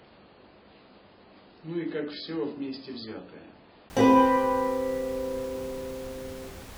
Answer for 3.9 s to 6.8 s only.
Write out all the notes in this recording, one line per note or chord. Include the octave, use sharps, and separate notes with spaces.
C4 G4 B4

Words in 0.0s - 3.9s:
Ну и как все вместе взятое,